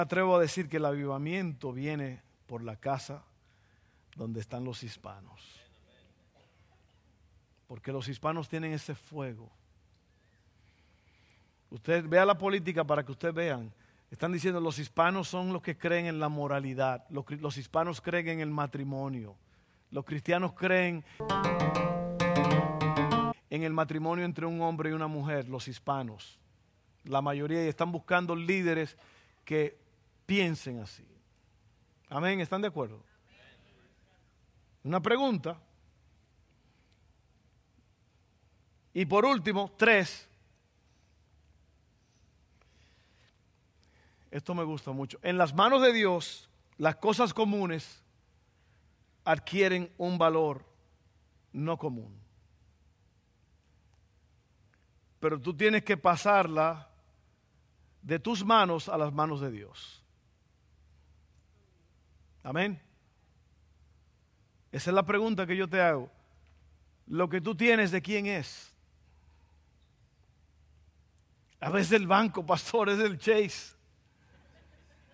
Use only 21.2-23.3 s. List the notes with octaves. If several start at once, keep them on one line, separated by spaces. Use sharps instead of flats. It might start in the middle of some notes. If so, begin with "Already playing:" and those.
Already playing: D3 A3
G3
F3
D#3
F3
F3
D3
F3
D#3
D#3
D3
A#3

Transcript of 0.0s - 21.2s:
atrevo a decir que el avivamiento viene por la casa donde están los hispanos. Porque los hispanos tienen ese fuego. Usted vea la política para que ustedes vean. Están diciendo los hispanos son los que creen en la moralidad. Los, los hispanos creen en el matrimonio. Los cristianos creen